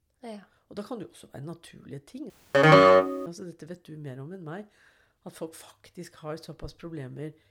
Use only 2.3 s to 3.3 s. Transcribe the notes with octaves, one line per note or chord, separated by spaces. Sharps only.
C#3
D#3
F#2